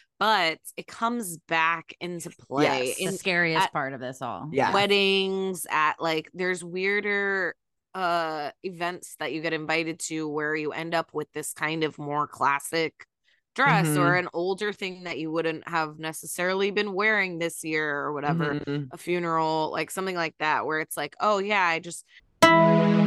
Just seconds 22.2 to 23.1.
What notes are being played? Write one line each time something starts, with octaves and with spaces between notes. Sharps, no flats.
E3 G#3 E4